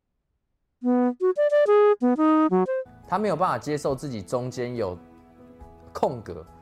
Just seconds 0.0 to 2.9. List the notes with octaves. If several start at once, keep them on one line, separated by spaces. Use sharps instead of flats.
B3
F#4
D5
D5
G#4
B3
D#4
F#3
C5